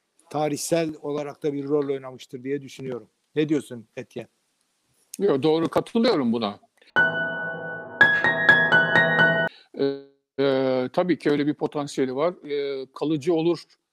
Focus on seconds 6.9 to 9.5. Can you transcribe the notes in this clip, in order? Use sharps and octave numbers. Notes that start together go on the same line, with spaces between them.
F#6
G#6
A#6
G#6
F#6
A#6
F#6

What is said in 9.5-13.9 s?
Ee, e, tabii ki öyle bir potansiyeli var. Ee, kalıcı olur